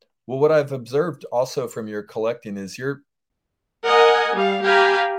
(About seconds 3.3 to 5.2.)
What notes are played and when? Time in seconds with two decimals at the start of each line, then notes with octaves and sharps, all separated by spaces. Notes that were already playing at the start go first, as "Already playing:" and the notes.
3.84 A#4 D#5 F#5 G#5
4.33 G3 F5
4.64 G4 F5 G5 G#5 A#5 B5